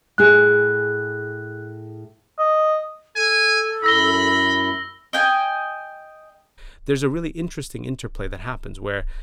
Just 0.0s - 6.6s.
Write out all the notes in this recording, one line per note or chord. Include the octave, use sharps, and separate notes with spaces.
A2 G#4 F#6
D#5
A4 G#5
F#2 E4 B5 E6 A#6 G7
D#5 G5 G#5